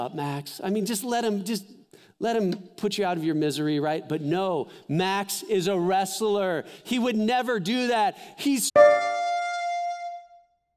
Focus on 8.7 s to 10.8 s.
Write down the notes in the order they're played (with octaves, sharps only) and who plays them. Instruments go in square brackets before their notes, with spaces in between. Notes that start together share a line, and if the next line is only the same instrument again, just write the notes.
[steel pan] D5 [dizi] F5